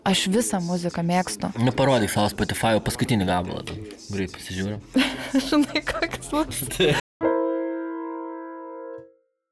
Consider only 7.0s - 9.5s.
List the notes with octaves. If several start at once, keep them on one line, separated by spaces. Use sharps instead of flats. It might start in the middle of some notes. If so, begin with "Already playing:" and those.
E4 A#4 C5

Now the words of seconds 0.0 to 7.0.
Aš visą muziką mėgstu. Nu, parodyk savo Spotify paskutinį gabalą. tai Greit pasižiūriu. Žinai, koks bus.